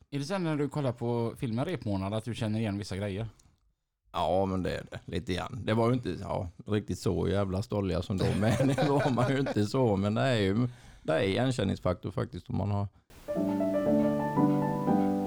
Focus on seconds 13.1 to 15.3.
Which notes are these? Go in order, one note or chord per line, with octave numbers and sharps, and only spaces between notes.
D5
A2 G3 D4 E5
A5
E5
D5
D2 D3 A3 D4 D5
D5
A5
D3 G3 B3 D4 B5
A5
G2 G3 B3 G5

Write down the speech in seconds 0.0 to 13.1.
Är det sen när du kollar på filmen Repmånad att du känner igen vissa grejer? Ja, men det är det. Lite grann. Det var ju inte ja, riktigt så jävla stolliga som de är. Det var man ju inte så. Men det är ju det är igenkänningsfaktor faktiskt om man har